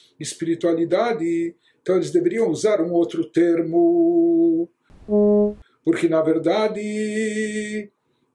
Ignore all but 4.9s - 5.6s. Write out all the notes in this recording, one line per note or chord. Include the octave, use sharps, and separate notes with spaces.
G#3